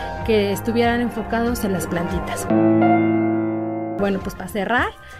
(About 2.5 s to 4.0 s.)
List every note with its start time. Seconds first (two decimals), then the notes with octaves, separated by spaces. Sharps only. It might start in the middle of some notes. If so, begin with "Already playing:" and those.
Already playing: A2 E3 E5
2.82 F5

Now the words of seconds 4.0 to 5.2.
Bueno, pues para cerrar,